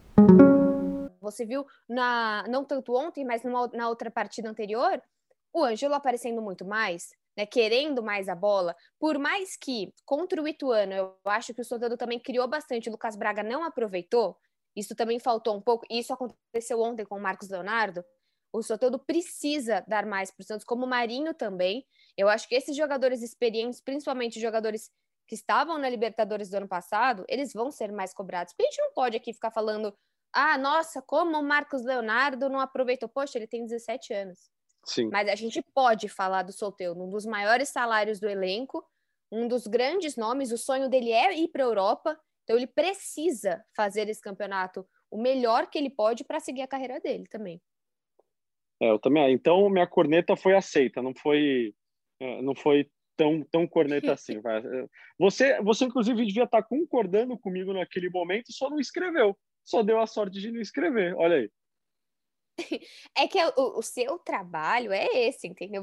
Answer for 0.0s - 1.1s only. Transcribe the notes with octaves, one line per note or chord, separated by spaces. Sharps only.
G#3
F#3
C#4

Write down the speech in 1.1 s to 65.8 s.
Você viu na não tanto ontem, mas numa, na outra partida anterior, o Ângelo aparecendo muito mais, né, querendo mais a bola. Por mais que contra o Ituano, eu acho que o Soteldo também criou bastante, o Lucas Braga não aproveitou. Isso também faltou um pouco. Isso aconteceu ontem com o Marcos Leonardo. O Soteldo precisa dar mais para o Santos, como o Marinho também. Eu acho que esses jogadores experientes, principalmente jogadores que estavam na Libertadores do ano passado, eles vão ser mais cobrados. Porque a gente não pode aqui ficar falando, ah, nossa, como o Marcos Leonardo não aproveitou. Poxa, ele tem 17 anos. Sim. Mas a gente pode falar do Solteiro, um dos maiores salários do elenco, um dos grandes nomes, o sonho dele é ir para a Europa, então ele precisa fazer esse campeonato o melhor que ele pode para seguir a carreira dele também. É, eu também. Então minha corneta foi aceita, não foi, é, não foi tão, tão corneta assim. Vai. Você, você, inclusive, devia estar concordando comigo naquele momento, só não escreveu. Só deu a sorte de não escrever. Olha aí. É que o, o seu trabalho é esse, entendeu?